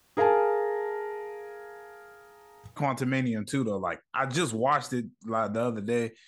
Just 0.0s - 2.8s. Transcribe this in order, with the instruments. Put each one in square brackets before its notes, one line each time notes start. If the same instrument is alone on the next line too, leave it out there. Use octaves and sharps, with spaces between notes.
[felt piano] G#4 A#4 F5 G#5 A5